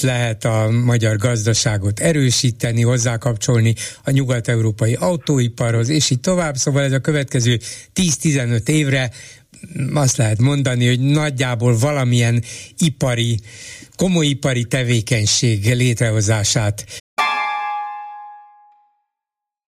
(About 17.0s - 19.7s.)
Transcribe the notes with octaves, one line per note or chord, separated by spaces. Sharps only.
G#5 A5 C6 D6